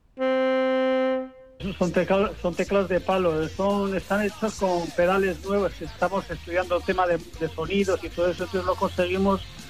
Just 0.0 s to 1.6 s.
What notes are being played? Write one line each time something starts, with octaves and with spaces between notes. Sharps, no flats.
C4